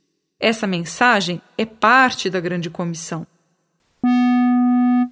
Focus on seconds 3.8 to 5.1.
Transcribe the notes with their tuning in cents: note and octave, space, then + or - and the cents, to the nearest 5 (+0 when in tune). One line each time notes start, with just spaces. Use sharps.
B3 +0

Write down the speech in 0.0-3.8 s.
Essa mensagem é parte da grande comissão.